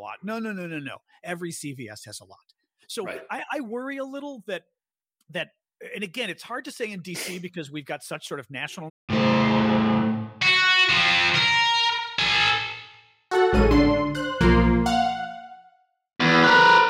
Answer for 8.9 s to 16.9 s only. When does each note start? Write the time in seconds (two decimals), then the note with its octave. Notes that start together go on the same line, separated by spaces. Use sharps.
9.10 A2 C5
10.42 F#4
10.90 F3 C4
11.35 A#4
12.19 A4 G#5
13.31 F#4 A4 F#5
13.53 A1 G#3 C#4 A4 D#7
13.71 D3 D4 C6
14.15 C5 F#6
14.40 B1 F3 A#3 C6
14.86 F5 F#5
16.20 E2
16.44 A#4 B4